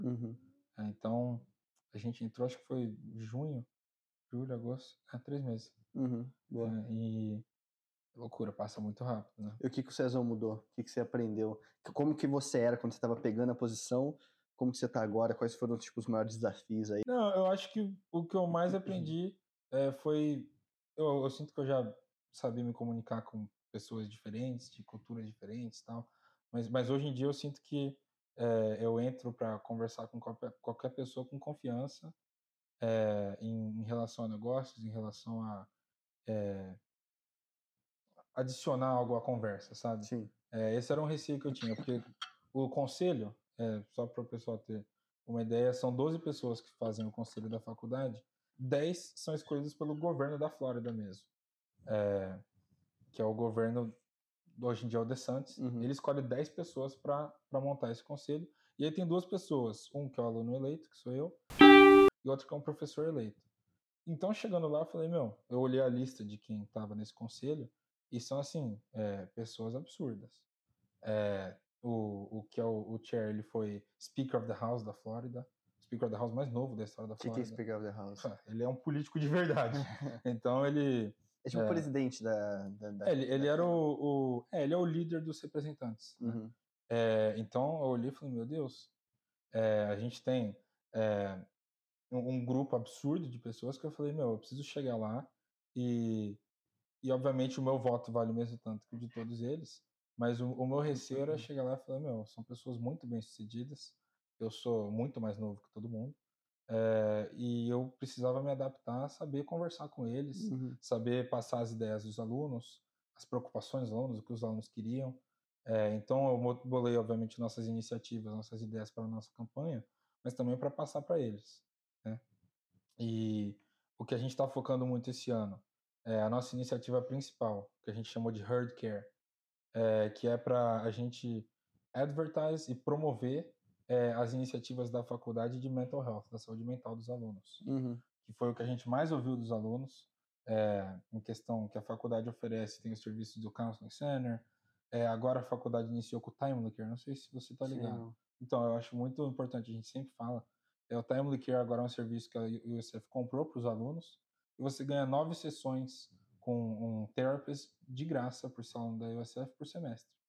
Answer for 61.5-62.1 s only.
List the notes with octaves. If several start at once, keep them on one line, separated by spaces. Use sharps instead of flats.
D4 G4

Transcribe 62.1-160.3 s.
e outro que é um professor eleito. Então, chegando lá, eu falei, meu, eu olhei a lista de quem estava nesse conselho, e são, assim, é, pessoas absurdas. É, o, o que é o, o chair, ele foi Speaker of the House da Flórida, Speaker of the House mais novo da história da Flórida. O que, que é Speaker of the House? Ele é um político de verdade. então ele... É tipo o é, presidente da... da, da ele, ele era o, o, É, ele é o líder dos representantes. Né? Uhum. É, então eu olhei e falei, meu Deus, é, a gente tem é, um, um, grupo absurdo de pessoas que eu falei, meu, eu preciso chegar lá e e, obviamente, o meu voto vale o mesmo tanto que o de todos eles. Mas o, o meu receio era chegar lá e falar: meu, são pessoas muito bem-sucedidas. Eu sou muito mais novo que todo mundo. É, e eu precisava me adaptar, saber conversar com eles, uhum. saber passar as ideias dos alunos, as preocupações dos alunos, o que os alunos queriam. É, então eu bolei, obviamente, nossas iniciativas, nossas ideias para a nossa campanha, mas também para passar para eles. Né? E o que a gente está focando muito esse ano é, a nossa iniciativa principal, que a gente chamou de Herd Care, é, que é para a gente advertise e promover é, as iniciativas da faculdade de mental health, da saúde mental dos alunos, Uhum. que foi o que a gente mais ouviu dos alunos, é, em questão que a faculdade oferece, tem os serviços do Counseling Center, é, agora a faculdade iniciou com o Timely Care, não sei se você está Sim, ligado. não. Então, eu acho muito importante, a gente sempre fala, é, o Timely Care agora é um serviço que a USF comprou para os alunos, e você ganha nove sessões com um therapist de graça por ser aluno da USF por semestre.